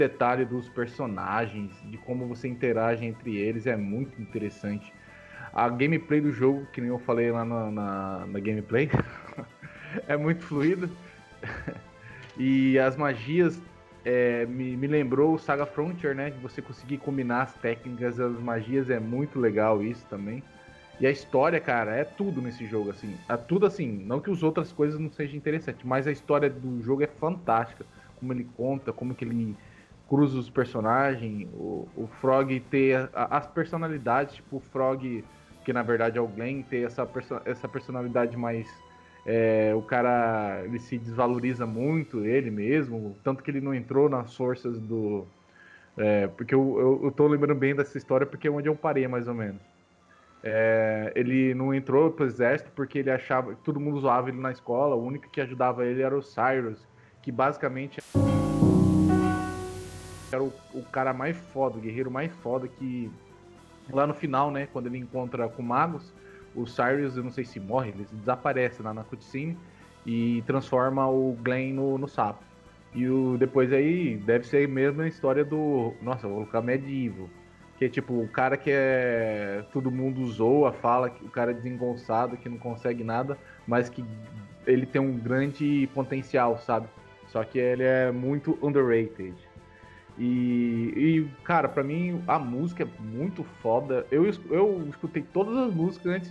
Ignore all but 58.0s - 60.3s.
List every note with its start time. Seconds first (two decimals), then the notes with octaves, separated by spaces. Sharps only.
58.15 G#1 C#4
58.62 F#2 D#3 F#3
59.09 F#4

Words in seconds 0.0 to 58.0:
detalhe dos personagens, de como você interage entre eles é muito interessante. A gameplay do jogo, que nem eu falei lá na, na, na gameplay, é muito fluida. e as magias é, me, me lembrou o Saga Frontier, né? De você conseguir combinar as técnicas, as magias, é muito legal isso também. E a história, cara, é tudo nesse jogo, assim. É tudo assim, não que as outras coisas não sejam interessantes, mas a história do jogo é fantástica. Como ele conta, como que ele cruza os personagens, o, o Frog ter a, as personalidades, tipo o Frog, que na verdade é o Glenn, ter essa, perso essa personalidade mais. É, o cara ele se desvaloriza muito, ele mesmo, tanto que ele não entrou nas forças do. É, porque eu, eu, eu tô lembrando bem dessa história porque é onde eu parei mais ou menos. É, ele não entrou pro exército porque ele achava todo mundo zoava ele na escola. O único que ajudava ele era o Cyrus, que basicamente